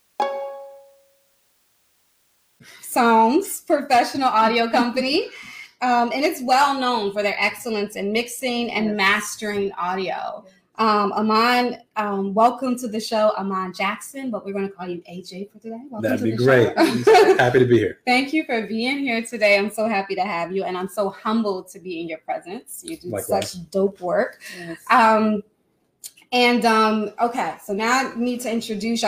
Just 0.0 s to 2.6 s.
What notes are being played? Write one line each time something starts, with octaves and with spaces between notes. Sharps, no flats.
C#5 G#5